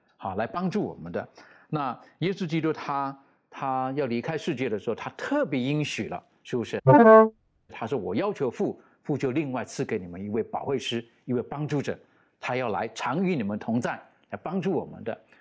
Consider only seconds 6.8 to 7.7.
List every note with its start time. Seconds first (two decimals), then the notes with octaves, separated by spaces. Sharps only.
6.87 C3
6.92 D4
6.98 A#3
7.03 A3